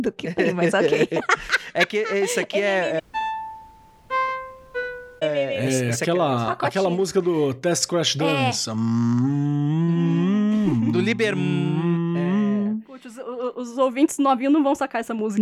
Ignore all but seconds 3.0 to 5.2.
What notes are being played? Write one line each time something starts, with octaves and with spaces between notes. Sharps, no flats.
A5
C5
B4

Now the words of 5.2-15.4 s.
é, É, esse aqui aquela, aquela música do Test Crash Dance. Hum, Do Liber- hum. Putz, os, os- os ouvintes novinhos não vão sacar essa música.